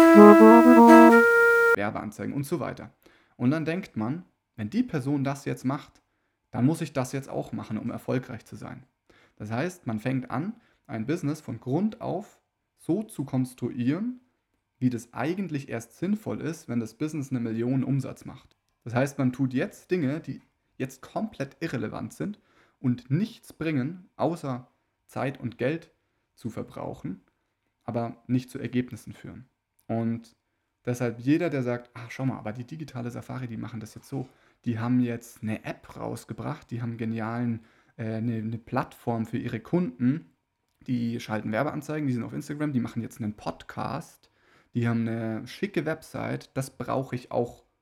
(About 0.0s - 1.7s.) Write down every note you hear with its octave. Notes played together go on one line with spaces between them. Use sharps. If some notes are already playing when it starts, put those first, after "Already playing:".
Already playing: E4
G#3
A3
A#3
B3
A#3
E4
A#4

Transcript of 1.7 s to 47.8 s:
Werbeanzeigen und so weiter. Und dann denkt man, wenn die Person das jetzt macht, dann muss ich das jetzt auch machen, um erfolgreich zu sein. Das heißt, man fängt an, ein Business von Grund auf so zu konstruieren, wie das eigentlich erst sinnvoll ist, wenn das Business eine Million Umsatz macht. Das heißt, man tut jetzt Dinge, die jetzt komplett irrelevant sind und nichts bringen, außer Zeit und Geld zu verbrauchen, aber nicht zu Ergebnissen führen. Und deshalb jeder, der sagt, ach schau mal, aber die digitale Safari, die machen das jetzt so, die haben jetzt eine App rausgebracht, die haben genialen, äh, eine, eine Plattform für ihre Kunden, die schalten Werbeanzeigen, die sind auf Instagram, die machen jetzt einen Podcast, die haben eine schicke Website, das brauche ich auch